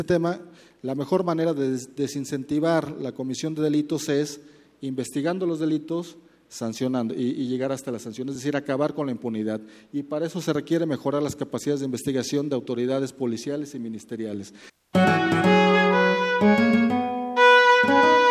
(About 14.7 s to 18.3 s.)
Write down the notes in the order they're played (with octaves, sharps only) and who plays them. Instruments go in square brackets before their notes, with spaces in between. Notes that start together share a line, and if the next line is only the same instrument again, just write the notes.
[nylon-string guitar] F#3 [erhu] F#4
[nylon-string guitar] E3
E3
[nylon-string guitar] F#3 [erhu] G#4
[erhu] B4
[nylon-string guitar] G#3 [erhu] C#5
[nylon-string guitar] A#3
A#3
B3
[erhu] B4
[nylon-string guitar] B3
[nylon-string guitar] C#4 [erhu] B4
[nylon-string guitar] D#4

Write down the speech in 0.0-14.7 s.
tema, la mejor manera de desincentivar la comisión de delitos es investigando los delitos, sancionando y, llegar hasta la sanción, es decir, acabar con la impunidad. Y para eso se requiere mejorar las capacidades de investigación de autoridades policiales y ministeriales.